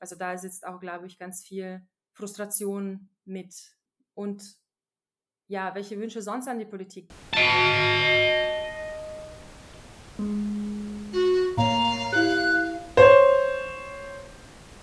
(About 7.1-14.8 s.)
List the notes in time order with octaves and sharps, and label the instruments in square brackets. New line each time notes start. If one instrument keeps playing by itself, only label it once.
[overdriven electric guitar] D#5 A5
[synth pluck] G#3
[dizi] F#4
[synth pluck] A2 A#3 C#5 [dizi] F5 [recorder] A#5
[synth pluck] E4 G4 [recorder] F#6
[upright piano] C5 C#5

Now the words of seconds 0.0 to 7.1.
Also da sitzt auch, glaube ich, ganz viel Frustration mit und ja, welche Wünsche sonst an die Politik?